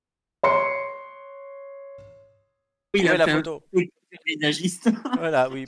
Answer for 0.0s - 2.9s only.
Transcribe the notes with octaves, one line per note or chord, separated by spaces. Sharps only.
C#5 C6 C#7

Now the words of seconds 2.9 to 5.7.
Oui, trouvé la un- photo. Voilà, oui,